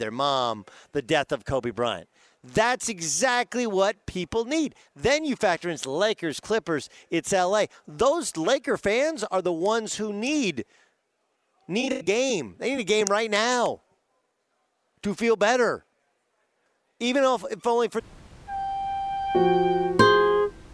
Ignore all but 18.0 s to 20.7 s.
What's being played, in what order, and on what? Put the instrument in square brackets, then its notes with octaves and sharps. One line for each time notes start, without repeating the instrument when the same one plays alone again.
[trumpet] G5
[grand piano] F3 F#4
[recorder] G#4 [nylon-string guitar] C5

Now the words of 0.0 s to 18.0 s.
their mom, the death of Kobe Bryant. That's exactly what people need. Then you factor in Lakers, Clippers, it's LA. Those Laker fans are the ones who need need a game. They need a game right now to feel better. Even if, if only for